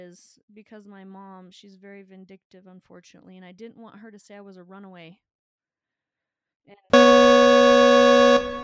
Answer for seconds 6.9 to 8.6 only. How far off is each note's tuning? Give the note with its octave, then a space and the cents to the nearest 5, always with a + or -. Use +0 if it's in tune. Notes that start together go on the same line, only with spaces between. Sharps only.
B3 -15 C#5 +0